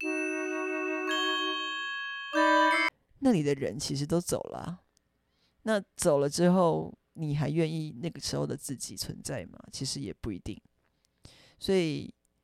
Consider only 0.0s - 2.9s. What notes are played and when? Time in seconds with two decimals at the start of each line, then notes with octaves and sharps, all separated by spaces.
0.01 D#4 F#4 E7
1.07 C#6 G#6 G7
2.33 D#4 D5 B5 D6 G6 A6
2.71 E4 D#5 E6 C7 C#7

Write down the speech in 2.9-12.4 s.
那里的人其实都走了。那走了之后，你还愿意那个时候的自己存在吗？其实也不一定。所以，